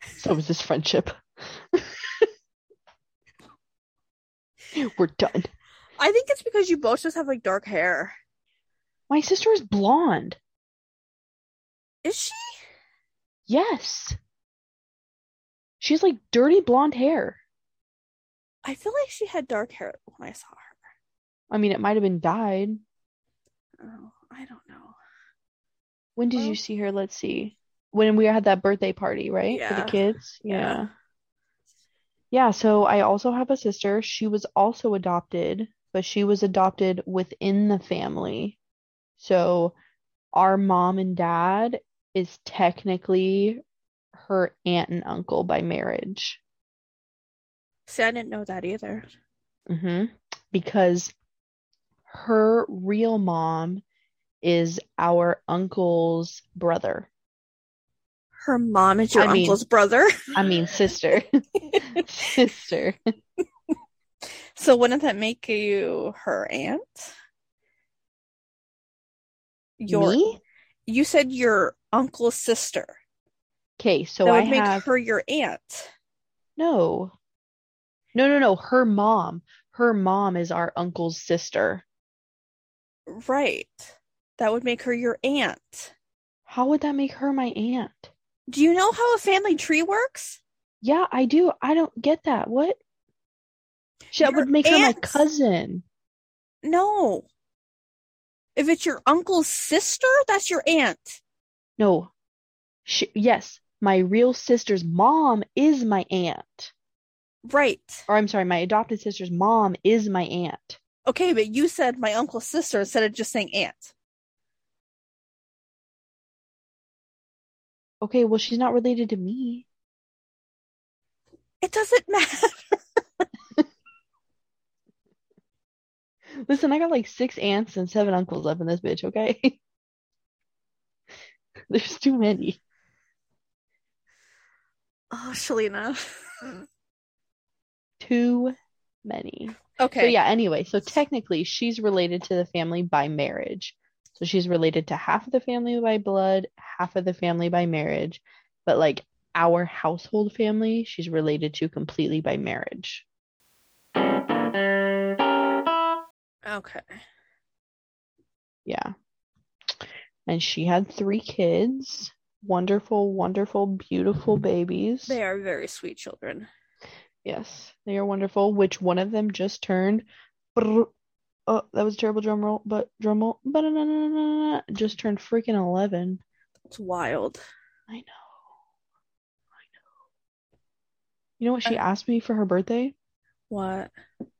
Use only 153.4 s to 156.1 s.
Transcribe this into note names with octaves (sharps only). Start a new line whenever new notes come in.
C3 F3 G3 G#3 B3 C#4
A#2 D3 E3 A#3
G3
C#4 G4 A#4
E4